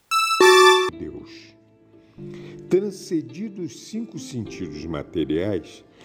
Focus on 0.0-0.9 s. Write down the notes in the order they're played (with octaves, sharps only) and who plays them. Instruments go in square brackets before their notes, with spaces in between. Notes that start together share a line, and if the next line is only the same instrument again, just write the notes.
[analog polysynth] E6
[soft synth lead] F#4 [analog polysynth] A5 D6 A6